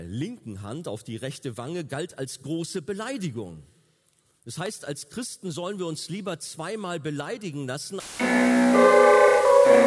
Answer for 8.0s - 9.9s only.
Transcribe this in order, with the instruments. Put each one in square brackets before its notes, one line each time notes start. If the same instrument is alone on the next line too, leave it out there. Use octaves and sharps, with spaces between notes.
[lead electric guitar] F#3 B3
[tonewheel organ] G#4 D5 [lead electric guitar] B4 C5
[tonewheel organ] B4 C#5
[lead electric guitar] C3 A#3